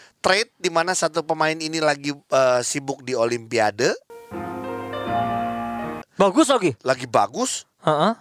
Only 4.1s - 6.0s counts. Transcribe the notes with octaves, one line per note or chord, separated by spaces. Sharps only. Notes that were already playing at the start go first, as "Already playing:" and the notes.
Already playing: A#4
G#2 F3 C4 F4
C5
A#4
C5
D5
A#1 A#2 F3 A#3 F4
D#3 D#5